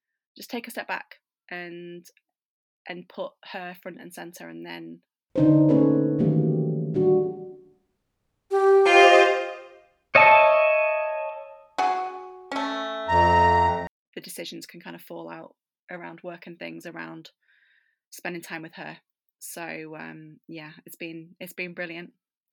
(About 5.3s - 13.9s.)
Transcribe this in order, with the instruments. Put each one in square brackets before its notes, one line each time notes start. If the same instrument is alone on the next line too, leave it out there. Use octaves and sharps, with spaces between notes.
[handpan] D3 D4 D#4 B4 C5
A3 A#3 C#4 A4 B4 C#5
D#3 E3 F#3 A3 A#3 G4
G3 D4 F#4
[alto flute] G4
[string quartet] F4 [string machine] C5 D#5
[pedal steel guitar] C#5 D#5 E5 A5
[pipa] F#4 G#4
A3 C#4
[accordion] F2 A#5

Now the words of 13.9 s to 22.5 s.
the decisions can kind of fall out around work and things around spending time with her. So um, yeah, it's been it's been brilliant.